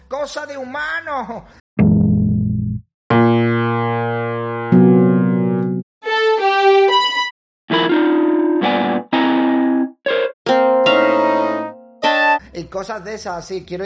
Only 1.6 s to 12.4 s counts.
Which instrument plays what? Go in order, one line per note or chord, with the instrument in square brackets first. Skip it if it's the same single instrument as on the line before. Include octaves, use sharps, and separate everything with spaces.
[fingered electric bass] A#1 F#2 E3 G#3
[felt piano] A#2
[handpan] C3 F#3 B3
[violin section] A4
G4
B5
[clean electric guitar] D#2 F3 E4 A#4 B5
D4 D#4 F4
G2 A#2 B3 E4 D5 G#5
C4 E4 D#5 G#5 A#5
A#4 C5 C#5
[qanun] A#3 C4
[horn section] A2 C#4 D#4 [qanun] E5 F5 A#5
[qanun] D4 E5 G5 [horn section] C#5 D#5 A5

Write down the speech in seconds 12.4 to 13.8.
Y cosas de esas, sí, quiero